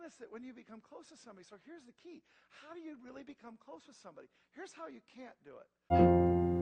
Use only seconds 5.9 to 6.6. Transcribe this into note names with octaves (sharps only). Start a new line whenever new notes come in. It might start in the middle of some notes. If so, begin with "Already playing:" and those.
Already playing: F2 F5
F3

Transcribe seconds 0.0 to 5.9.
us that when you become close to somebody, so here's the key. How do you really become close with somebody? Here's how you can't do it.